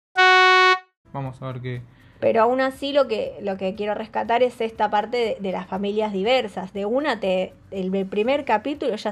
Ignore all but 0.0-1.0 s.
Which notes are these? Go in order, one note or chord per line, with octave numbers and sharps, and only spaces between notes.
F#4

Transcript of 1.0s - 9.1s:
vamos a ver qué, Pero aún así lo que, lo que quiero rescatar es esta parte de, de las familias diversas. De una, te, el, el primer capítulo ya